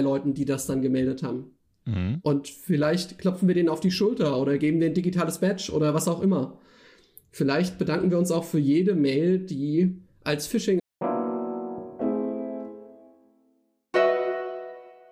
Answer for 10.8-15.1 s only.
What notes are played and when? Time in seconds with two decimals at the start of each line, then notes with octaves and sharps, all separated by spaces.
11.01 F#3 A#3 B3 D4 E4 F4
11.99 A3 C4 E4 G#4
13.94 F#4 B4 D#5 E5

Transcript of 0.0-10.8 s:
Leuten, die das dann gemeldet haben. Mhm. Und vielleicht klopfen wir denen auf die Schulter oder geben denen digitales Badge oder was auch immer. Vielleicht bedanken wir uns auch für jede Mail, die als Phishing